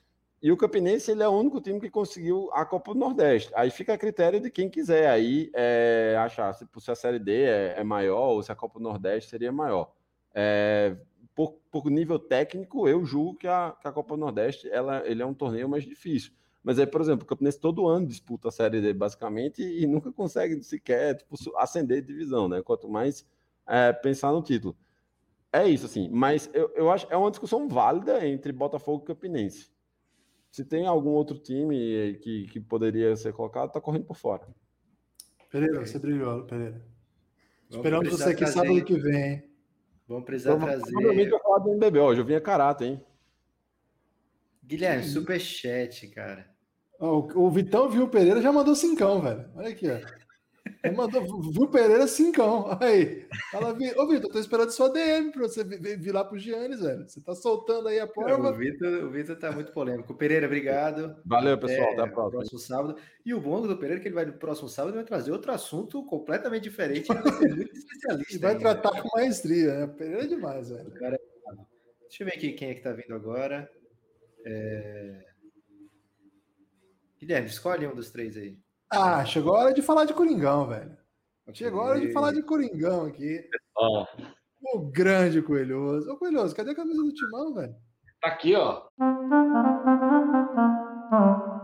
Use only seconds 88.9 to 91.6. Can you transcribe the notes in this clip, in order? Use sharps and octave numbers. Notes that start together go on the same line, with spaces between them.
C4
D4
A#3
C4
C4
C4
D4
C4
A#3
A3
G3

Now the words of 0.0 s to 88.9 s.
E o Campinense ele é o único time que conseguiu a Copa do Nordeste. Aí fica a critério de quem quiser aí é, achar se, se a Série D é, é, maior ou se a Copa do Nordeste seria maior. É, por, por nível técnico, eu julgo que a, que a Copa do Nordeste ela, ele é um torneio mais difícil. Mas aí, por exemplo, o Campinense todo ano disputa a Série D, basicamente, e nunca consegue sequer tipo, ascender de divisão, né? Quanto mais é, pensar no título. É isso, assim. Mas eu, eu acho é uma discussão válida entre Botafogo e Campinense. Se tem algum outro time que, que poderia ser colocado, tá correndo por fora. Pereira, você brilhou, Pereira. Vamos Esperamos você aqui sábado que vem. Vamos precisar então, trazer. Provavelmente eu falar do MBB hoje, eu vim a caráter, hein? Guilherme, superchat, cara. Oh, o Vitão viu o Pereira já mandou cincão, velho. Olha aqui, ó. Ele mandou, viu Pereira cincão. Aí. Fala, ô Vitor, tô esperando sua DM pra você vir, vir lá pro Giannis, velho. Você tá soltando aí a porra. O Vitor, o Vitor tá muito polêmico. Pereira, obrigado. Valeu, pessoal. Até, até a próxima. Próximo sábado. E o bom do Pereira é que ele vai no próximo sábado vai trazer outro assunto completamente diferente. Vai ser muito especialista. E vai ainda. tratar com maestria, né? Pereira é demais, velho. Cara, deixa eu ver aqui quem é que tá vindo agora. É... Guilherme, escolhe um dos três aí. Ah, chegou a hora de falar de Coringão, velho. Chegou a hora de falar de Coringão aqui. Oh. O grande Coelhoso. Ô, Coelhoso, cadê a camisa do Timão, velho? Tá aqui, ó.